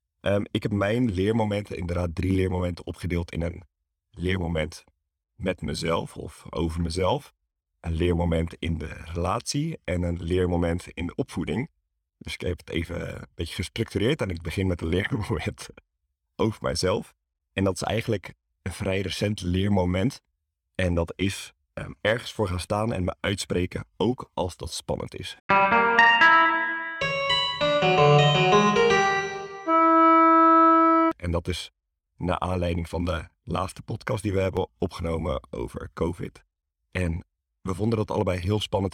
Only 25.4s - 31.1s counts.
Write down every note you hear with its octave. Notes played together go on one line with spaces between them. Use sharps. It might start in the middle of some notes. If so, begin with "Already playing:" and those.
G3
A#3
A#5
E4
C#5
B5
D4
F#3
D3
D#5
F#3
G#3
A#4
G4
E4